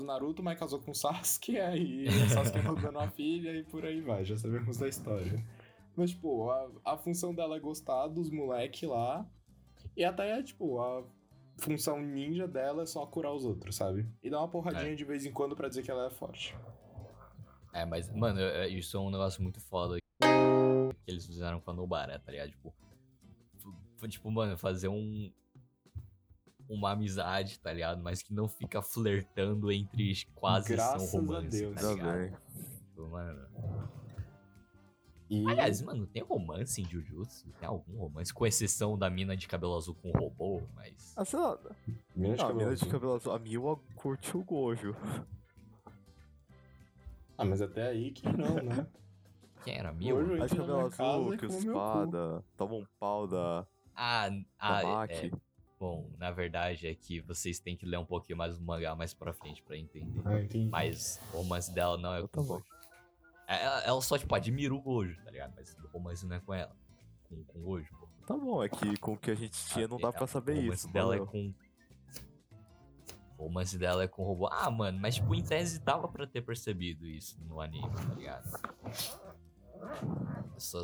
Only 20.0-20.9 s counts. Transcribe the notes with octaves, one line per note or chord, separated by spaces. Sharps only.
C3 D#4 G#4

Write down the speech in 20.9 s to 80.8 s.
que eles fizeram com a Nobara, tá ligado? Tipo, tipo, mano, fazer um. Uma amizade, tá ligado? Mas que não fica flertando entre quase Graças são a romance, Deus. tá ligado? Tipo, mano. E... Aliás, mano, tem romance em Jujutsu? Tem algum romance? Com exceção da mina de cabelo azul com robô, mas. Ah, sei lá. Mina de Não, a cabelo mina de azul. cabelo azul. A Miwa curte o Gojo. Ah, mas até aí que não, né? Quem era? Eu A de cabelo azul, que espada, toma um pau da, Ah, da ah Maki. é, Bom, na verdade é que vocês têm que ler um pouquinho mais o mangá mais pra frente pra entender. Ah, entendi. Mas o romance dela não é com o. Gojo. É, Ela, ela só, tipo, admira o Gojo, tá ligado? Mas o romance não é com ela. Com, com o Gojo, pô. Tá bom, é que com o que a gente tinha não dá pra saber o romance isso. dela é mano. com. O romance dela é com o robô. Ah, mano, mas tipo, em tese dava pra ter percebido isso no anime, tá ligado? Só,